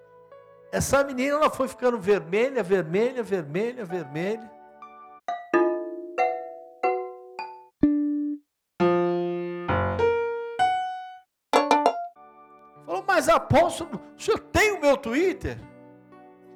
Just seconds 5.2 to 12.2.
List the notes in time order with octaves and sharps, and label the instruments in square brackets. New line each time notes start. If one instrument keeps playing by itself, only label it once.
[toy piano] F5
D4 E4 F4 A4 D#5
B4 E5 F#5
F#4 B4 F#5
A5
[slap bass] D4
[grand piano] F3
F#1
A#4
F#5
[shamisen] D4 C#5
D4
F5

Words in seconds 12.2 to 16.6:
Falou, mas apóstolo, o senhor tem o meu Twitter?